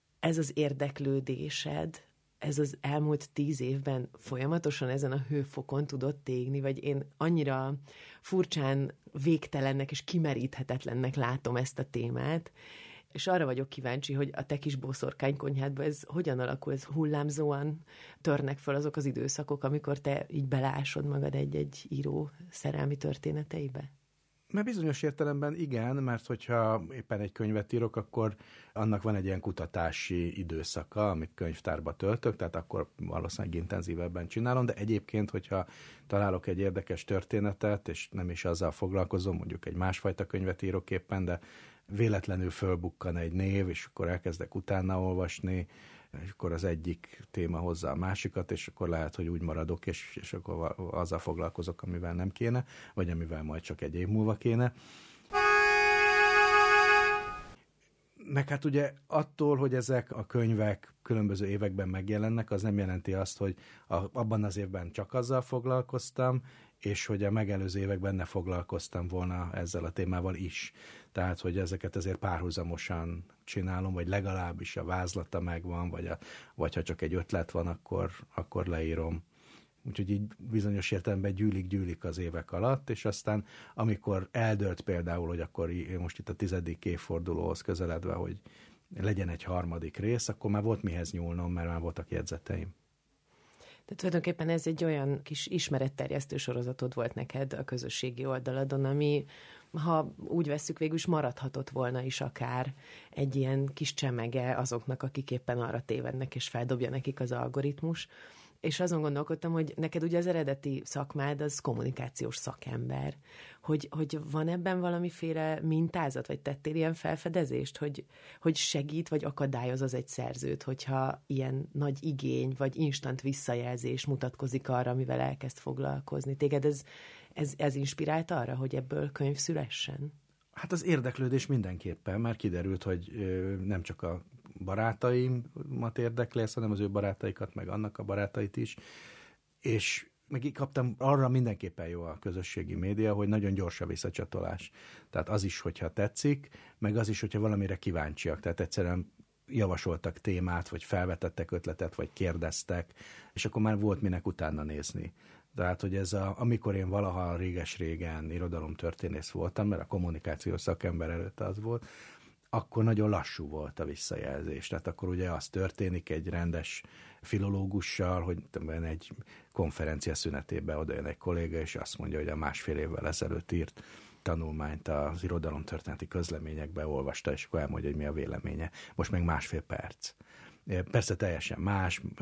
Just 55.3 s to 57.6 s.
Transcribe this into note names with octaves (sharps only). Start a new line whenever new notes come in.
F#4 G#4